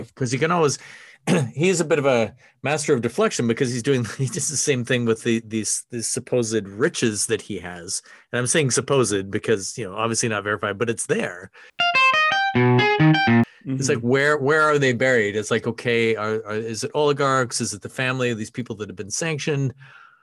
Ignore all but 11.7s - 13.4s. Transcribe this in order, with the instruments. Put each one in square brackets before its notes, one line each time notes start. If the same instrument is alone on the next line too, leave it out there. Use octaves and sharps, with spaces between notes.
[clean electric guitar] F5
C5
D#5
G5
B2
G#4
D#3
G5
A#2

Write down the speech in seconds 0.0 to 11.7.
Because you can always he's a bit of a master of deflection because he's doing he does the same thing with the these these supposed riches that he has. And I'm saying supposed because you know obviously not verified, but it's there.